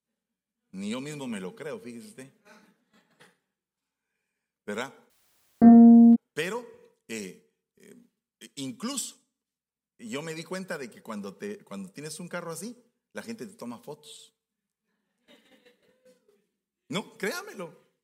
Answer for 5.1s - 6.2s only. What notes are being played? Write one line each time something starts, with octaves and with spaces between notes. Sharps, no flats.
A#3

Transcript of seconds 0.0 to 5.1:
Ni yo mismo me lo creo, fíjese usted. ¿Verdad?